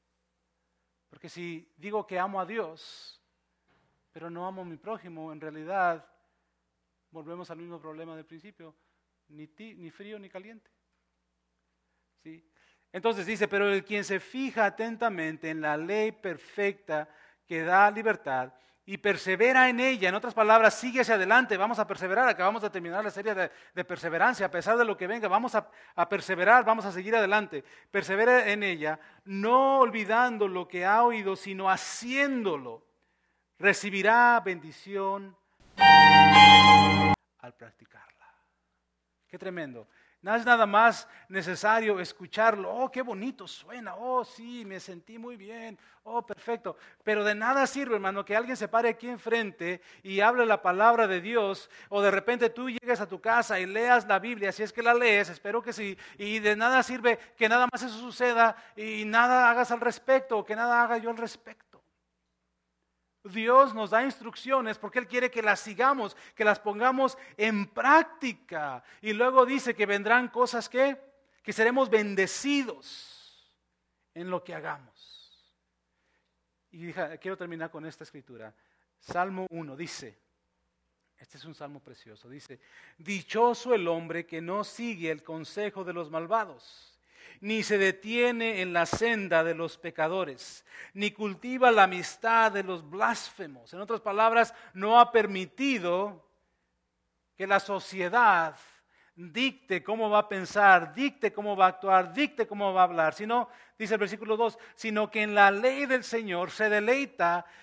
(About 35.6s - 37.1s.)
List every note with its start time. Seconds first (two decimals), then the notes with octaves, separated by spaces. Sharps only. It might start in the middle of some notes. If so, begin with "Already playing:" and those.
35.79 G2 D#3 G5 A#5
36.32 G#5 C6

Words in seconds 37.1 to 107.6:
al practicarla. Qué tremendo. No es nada más necesario escucharlo. Oh, qué bonito suena. Oh, sí, me sentí muy bien. Oh, perfecto. Pero de nada sirve, hermano, que alguien se pare aquí enfrente y hable la palabra de Dios. O de repente tú llegues a tu casa y leas la Biblia, si es que la lees, espero que sí. Y de nada sirve que nada más eso suceda y nada hagas al respecto o que nada haga yo al respecto. Dios nos da instrucciones porque Él quiere que las sigamos, que las pongamos en práctica. Y luego dice que vendrán cosas que, que seremos bendecidos en lo que hagamos. Y quiero terminar con esta escritura. Salmo 1 dice, Este es un salmo precioso. Dice, dichoso el hombre que no sigue el consejo de los malvados, ni se detiene en la senda de los pecadores, ni cultiva la amistad de los blasfemos. En otras palabras, no ha permitido que la sociedad dicte cómo va a pensar, dicte cómo va a actuar, dicte cómo va a hablar, sino, dice el versículo 2, sino que en la ley del Señor se deleita